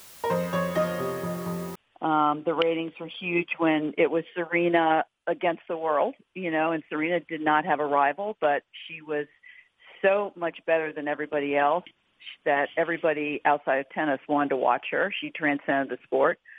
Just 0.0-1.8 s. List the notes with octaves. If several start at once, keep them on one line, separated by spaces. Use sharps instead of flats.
A#4
F2 C5
F2 C#5
F3 D#5
C3
F2
F2